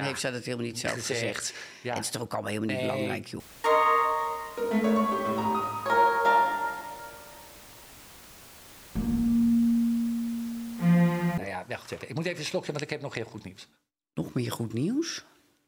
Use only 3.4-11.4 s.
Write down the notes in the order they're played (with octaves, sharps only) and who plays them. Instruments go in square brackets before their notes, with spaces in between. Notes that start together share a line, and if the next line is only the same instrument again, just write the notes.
[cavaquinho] A#4 C#5 D#5 C6
[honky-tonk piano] A#4
A3
C#5
C#6
G4
A2
A#5
D#6
[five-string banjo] A#4 C#5
D4 F5 A#5
[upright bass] A#3
[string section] F3